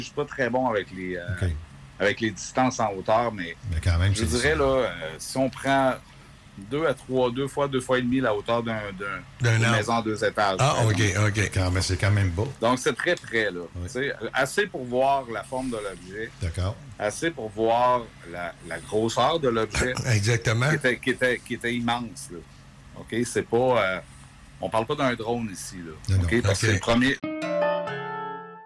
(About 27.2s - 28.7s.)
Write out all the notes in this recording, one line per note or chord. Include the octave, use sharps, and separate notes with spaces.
D#4
F3 D4 D5 E5
F#4 D#5 A5
C#3 A4 F5 F#5 G#5